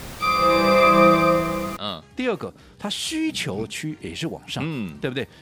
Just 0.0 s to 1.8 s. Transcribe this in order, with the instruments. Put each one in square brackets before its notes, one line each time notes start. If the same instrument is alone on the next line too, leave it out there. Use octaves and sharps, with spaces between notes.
[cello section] E3 G3 C5 [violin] D6 [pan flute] D#6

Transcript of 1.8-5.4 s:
嗯。第二个，它需求区也是往上，嗯，对不对？